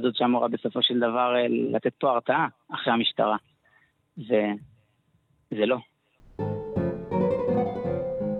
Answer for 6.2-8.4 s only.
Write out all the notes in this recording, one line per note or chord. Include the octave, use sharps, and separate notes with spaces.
G#2 D#3 G#3 A4
F2 C#3 F3 A3
D#2 D#3 F#3 A#4
B4
C5
B4
A#2 F3 G#3 B3 C5
F#5
F5
B4
F2 C#3 F3 C4 C5
D#3 G#3